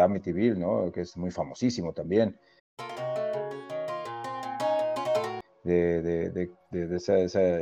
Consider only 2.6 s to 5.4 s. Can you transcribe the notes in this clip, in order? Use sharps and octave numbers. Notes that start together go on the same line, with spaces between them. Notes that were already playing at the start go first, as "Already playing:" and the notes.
A#3 F4 A4
F4
C3 D#4 F#4
A3
C#3
C#4
D#3
A#3 F4
A#2
C4
A#2
C#4 D#4
A#2
C#4 F4
D#4 F#4
A2 F4 A4
F#4 A#4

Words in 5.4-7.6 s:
de, esa, esa,